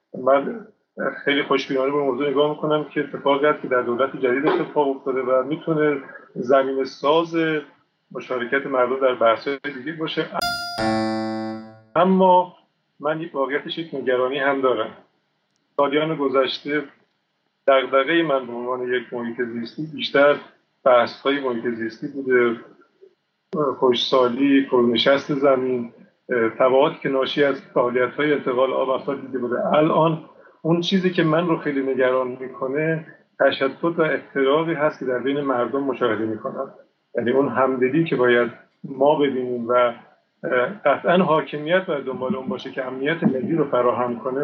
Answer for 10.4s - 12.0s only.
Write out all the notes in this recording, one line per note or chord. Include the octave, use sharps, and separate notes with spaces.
F5
A2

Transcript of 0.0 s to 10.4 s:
من خیلی خوشبینانه به موضوع نگاه می‌کنم که اتفاقی هست که در دولت جدید اتفاق افتاده و می‌تونه زمین ساز مشارکت مردم در بحث دیگه باشه.